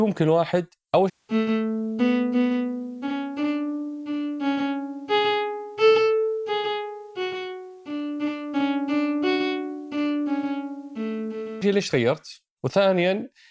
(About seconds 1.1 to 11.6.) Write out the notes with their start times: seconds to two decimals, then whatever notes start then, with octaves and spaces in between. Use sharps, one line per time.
1.31 A3
1.99 B3
2.33 B3
3.03 C#4
3.37 D4
4.06 D4
4.41 C#4
5.09 G#4
5.79 A4
6.48 G#4
7.17 F#4
7.86 D4
8.20 D4
8.54 C#4
8.89 D4
9.24 F#4
9.92 D4
10.27 C#4
10.96 A3
11.31 A3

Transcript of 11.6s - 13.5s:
شيء ليش غيرت؟ وثانيا